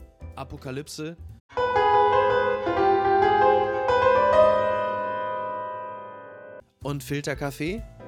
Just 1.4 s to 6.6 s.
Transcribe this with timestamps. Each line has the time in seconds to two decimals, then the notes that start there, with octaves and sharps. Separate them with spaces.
1.57 B4
1.76 G#4
1.94 B4
2.12 C5
2.30 B4
2.66 F4
2.77 G4
3.05 G4
3.22 G#4
3.41 C5
3.88 B4
4.02 C5
4.15 D5
4.33 D#5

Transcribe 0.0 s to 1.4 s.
Apokalypse